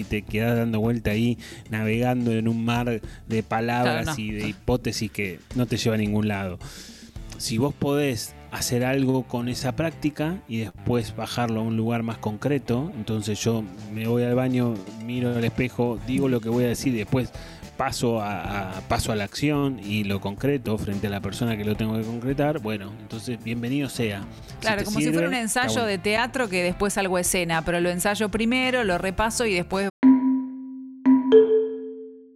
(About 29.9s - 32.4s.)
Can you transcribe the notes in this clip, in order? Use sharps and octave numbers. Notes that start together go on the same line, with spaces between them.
C4
C4
A4